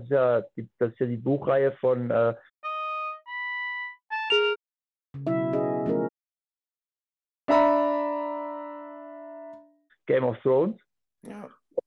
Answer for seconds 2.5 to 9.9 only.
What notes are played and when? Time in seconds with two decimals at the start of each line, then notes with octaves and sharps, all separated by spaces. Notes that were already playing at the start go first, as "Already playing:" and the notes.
2.64 D#5
3.27 B5
4.11 A5
4.30 G#4 A#4 F7
5.14 C#3
5.27 B2 F#3 E4 E5
5.53 B3 C#4 G#4 D#5
5.86 F3 A3 C#4 A#4
7.48 D4 E5 A#5 B5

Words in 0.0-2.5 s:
ist ja die, das ist ja die Buchreihe von äh,